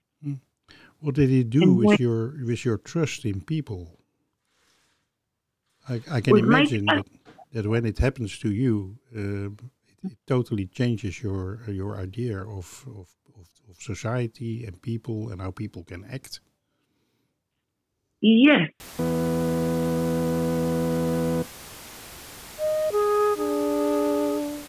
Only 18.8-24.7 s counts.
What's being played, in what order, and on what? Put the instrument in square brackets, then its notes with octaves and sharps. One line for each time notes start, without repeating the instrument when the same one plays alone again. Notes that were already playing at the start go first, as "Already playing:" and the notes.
[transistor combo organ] E2 B3
[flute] D#5
G#4
[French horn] D4 [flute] G#4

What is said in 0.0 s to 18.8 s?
Hmm. What did it do with your with your trust in people? I, I can imagine that, trust- that when it happens to you, um it, it totally changes your your idea of, of, of, of society and people and how people can act. Yes,